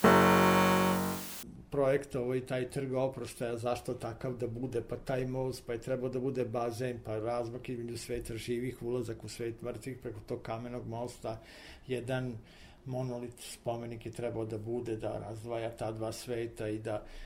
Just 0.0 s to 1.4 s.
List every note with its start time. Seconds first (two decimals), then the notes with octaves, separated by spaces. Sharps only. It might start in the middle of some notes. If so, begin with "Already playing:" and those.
0.04 F#1 F#3